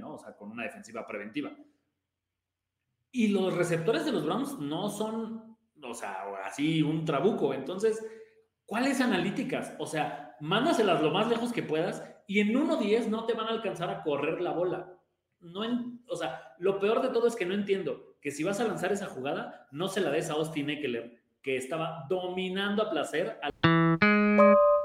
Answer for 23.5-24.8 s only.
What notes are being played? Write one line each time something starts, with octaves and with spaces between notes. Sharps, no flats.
E3
G#3
D5 C6 D#6